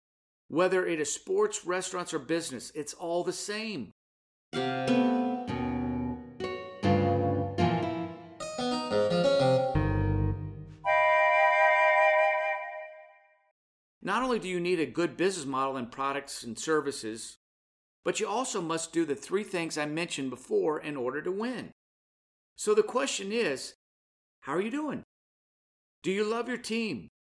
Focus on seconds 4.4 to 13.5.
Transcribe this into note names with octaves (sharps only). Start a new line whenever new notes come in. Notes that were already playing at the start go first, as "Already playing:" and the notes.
C3 G4 F5 F#5
A3 B3 C4
D#2 B2 C#4
F#4 C#5
D2 G2 C#3 D4 F4
A#2 E3 F3 A#3 F4
E4
D#5
B3
D#4
G#2
F3
C#4
C3
G1 D#3
D#5 F5 G5 B5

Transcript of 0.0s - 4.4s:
Whether it is sports, restaurants, or business, it's all the same.